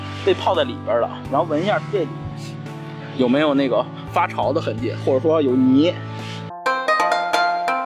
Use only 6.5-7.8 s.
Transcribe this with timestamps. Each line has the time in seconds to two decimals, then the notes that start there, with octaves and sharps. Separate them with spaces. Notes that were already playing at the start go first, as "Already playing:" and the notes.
Already playing: F3
6.66 C4 C5
6.88 D#5
7.00 F3
7.12 F5
7.33 F3 F5
7.68 C4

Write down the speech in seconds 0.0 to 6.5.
被泡在里边了。然后闻一下这里有没有那个发潮的痕迹，或者说有泥。